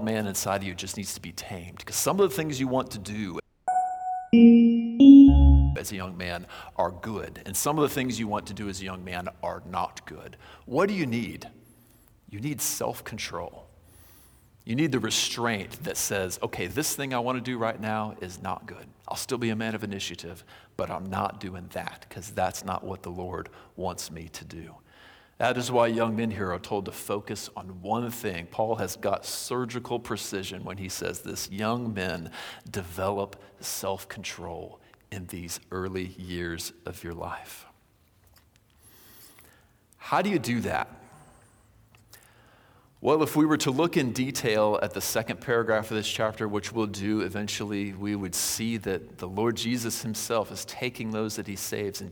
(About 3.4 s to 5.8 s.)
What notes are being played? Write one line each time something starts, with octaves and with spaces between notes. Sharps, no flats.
F#5
A#3
C#4
C#2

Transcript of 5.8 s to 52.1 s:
as a young man are good, and some of the things you want to do as a young man are not good. What do you need? You need self control. You need the restraint that says, okay, this thing I want to do right now is not good. I'll still be a man of initiative, but I'm not doing that because that's not what the Lord wants me to do. That is why young men here are told to focus on one thing. Paul has got surgical precision when he says this young men develop self control in these early years of your life. How do you do that? Well, if we were to look in detail at the second paragraph of this chapter, which we'll do eventually, we would see that the Lord Jesus himself is taking those that he saves and